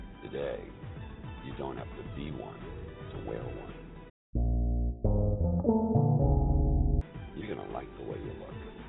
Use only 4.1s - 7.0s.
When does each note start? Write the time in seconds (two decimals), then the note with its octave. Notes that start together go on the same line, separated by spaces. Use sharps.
4.35 A#1
5.04 E1 G#2
5.40 E2 F3
5.64 A3 A#3 D4
5.94 A#2 D3 E3
6.19 D#1 B1 E2 C#3